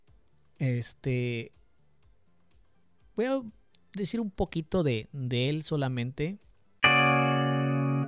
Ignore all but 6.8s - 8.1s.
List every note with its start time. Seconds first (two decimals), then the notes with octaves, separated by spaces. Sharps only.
6.84 C#3 A#3 F#4 G#4 D5